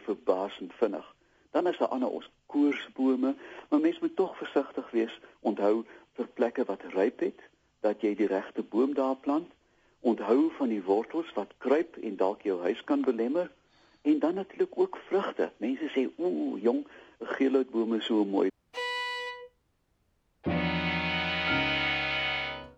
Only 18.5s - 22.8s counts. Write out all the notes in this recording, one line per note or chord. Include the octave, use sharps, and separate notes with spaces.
B4
E2 D#3 F3 F#3 B3 D4
C#2 D#4 F6